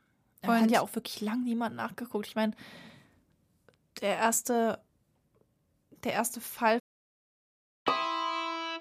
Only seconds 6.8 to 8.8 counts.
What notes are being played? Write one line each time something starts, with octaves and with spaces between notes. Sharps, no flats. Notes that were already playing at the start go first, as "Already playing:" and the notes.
E4 E5 C6 D#6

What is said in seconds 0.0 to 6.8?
Hat Und- ja auch wirklich lang niemand nachgeguckt. Ich meine, der erste, der erste Fall,